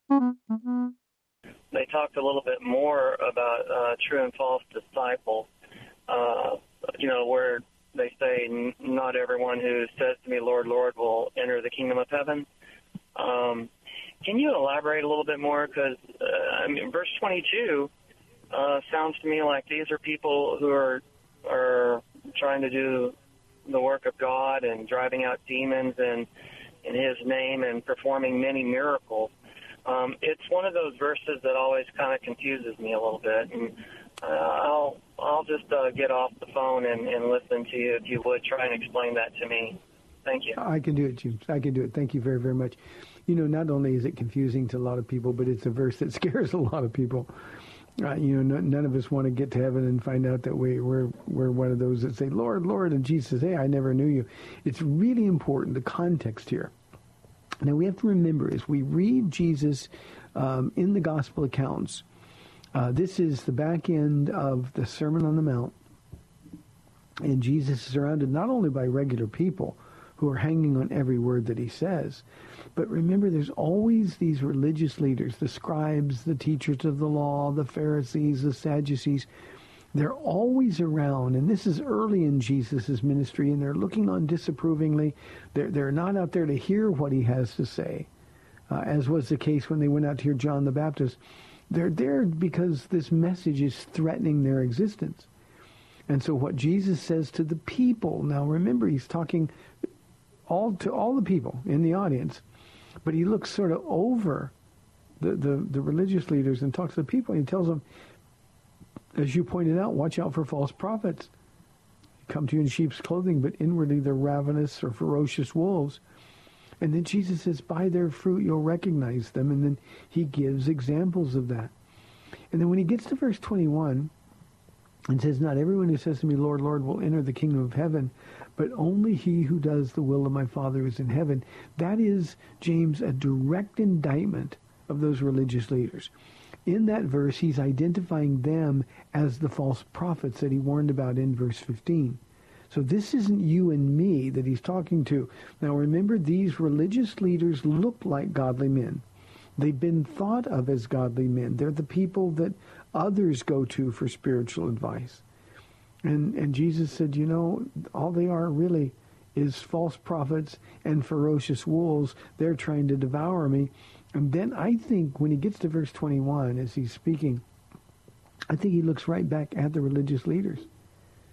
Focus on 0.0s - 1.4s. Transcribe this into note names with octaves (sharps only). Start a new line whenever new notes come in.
C#4
B3
A3
B3